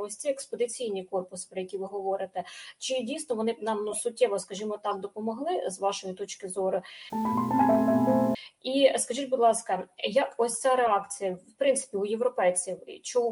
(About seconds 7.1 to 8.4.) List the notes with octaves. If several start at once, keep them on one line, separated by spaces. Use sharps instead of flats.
A3 A5
B5
B2
C6
C4 A5
G#5
A3 E5
B2 E5
A3 C5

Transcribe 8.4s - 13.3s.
І скажіть, будь ласка, як ось ця реакція в принципі у європейців, чого